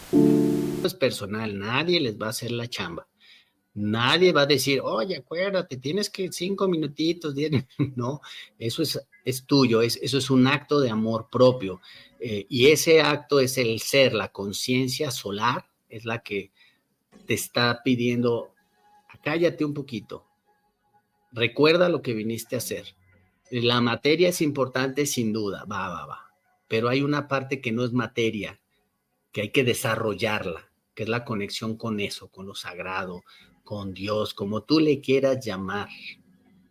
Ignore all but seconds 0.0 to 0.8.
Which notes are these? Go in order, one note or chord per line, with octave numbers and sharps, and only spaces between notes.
D3 F#3 A3 D4 F4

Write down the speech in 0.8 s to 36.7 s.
es personal, nadie les va a hacer la chamba. Nadie va a decir, oye, acuérdate, tienes que cinco minutitos, diez No, eso es, es tuyo, es, eso es un acto de amor propio. Eh, y ese acto es el ser, la conciencia solar, es la que te está pidiendo, cállate un poquito, recuerda lo que viniste a hacer. La materia es importante sin duda, va, va, va. Pero hay una parte que no es materia, que hay que desarrollarla, que es la conexión con eso, con lo sagrado, con Dios, como tú le quieras llamar.